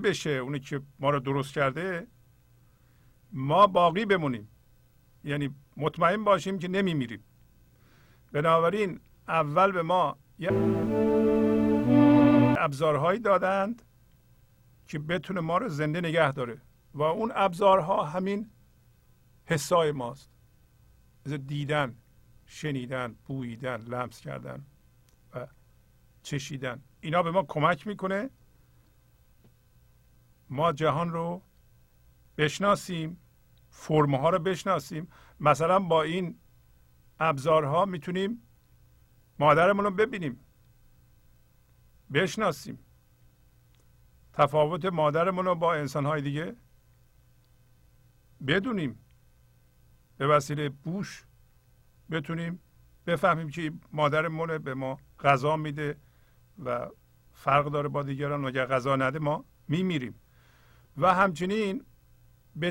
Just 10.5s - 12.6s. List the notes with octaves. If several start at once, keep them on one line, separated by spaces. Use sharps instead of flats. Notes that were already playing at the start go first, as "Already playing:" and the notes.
Already playing: A2 E3 G3
A2 A3 D4
B2 B3 D4